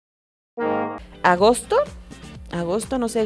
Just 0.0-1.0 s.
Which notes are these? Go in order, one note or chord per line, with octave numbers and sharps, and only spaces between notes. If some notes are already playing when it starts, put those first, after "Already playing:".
G#2 D#3 A#3